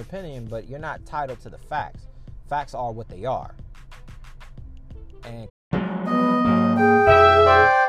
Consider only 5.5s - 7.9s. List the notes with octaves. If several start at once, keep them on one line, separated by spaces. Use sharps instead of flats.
F3 F#3 G#3
B3 D#5
G#2 F#3 A#3
G#4 G5
F2 B2 E5
C5 D5 G5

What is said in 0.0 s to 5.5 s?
opinion, but you're not entitled to the facts. Facts are what they are." And